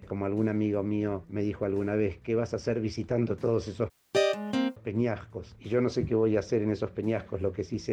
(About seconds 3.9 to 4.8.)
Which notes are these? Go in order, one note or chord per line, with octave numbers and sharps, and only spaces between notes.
G4 D5 D#5
G#3
A#3 C4